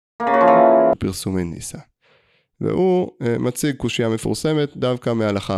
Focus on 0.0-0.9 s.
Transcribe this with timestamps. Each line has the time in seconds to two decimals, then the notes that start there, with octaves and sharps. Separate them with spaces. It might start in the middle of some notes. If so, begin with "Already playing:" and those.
0.20 A#3
0.27 C#3
0.34 F#4
0.41 F3
0.48 E3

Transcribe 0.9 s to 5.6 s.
פרסומי ניסא. והוא מציג קושייה מפורסמת דווקא מהלכה